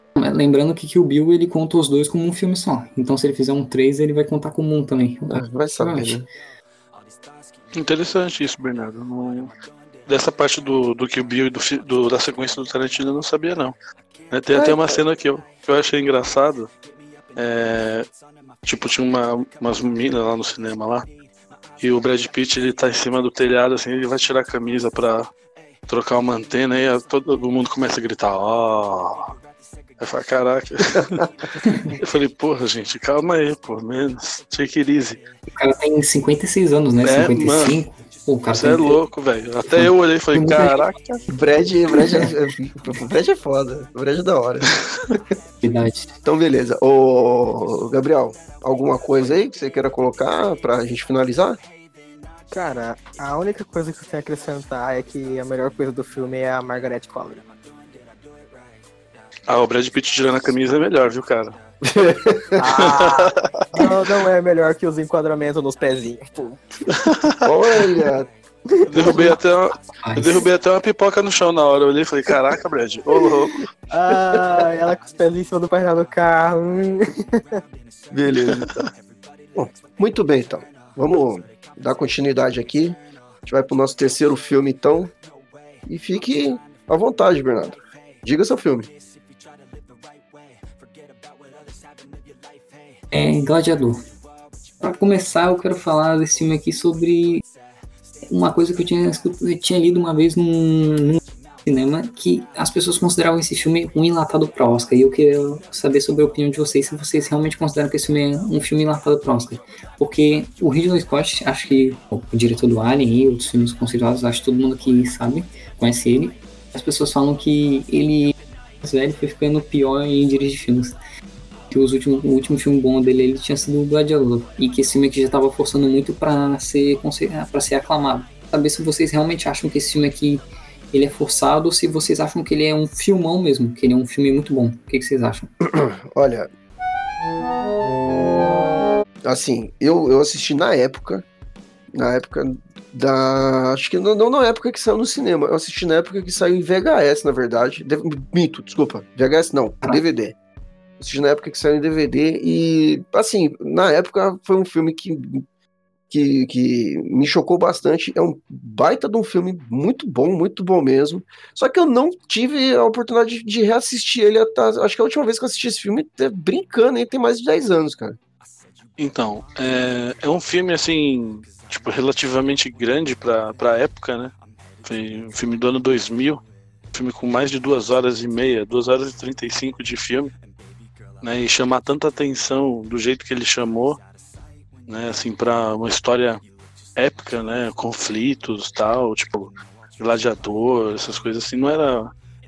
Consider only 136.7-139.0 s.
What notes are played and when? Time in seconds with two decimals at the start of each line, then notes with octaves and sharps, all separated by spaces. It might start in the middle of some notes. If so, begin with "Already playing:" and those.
136.80 F#5
136.94 G5
137.07 G#5
137.20 E3 A5
137.39 B3 A5
137.49 A#5
137.59 G#3
137.79 C3 A5
137.99 F2
138.08 G#5
138.18 F3
138.38 D#3 G5
138.58 C#4
138.77 G#3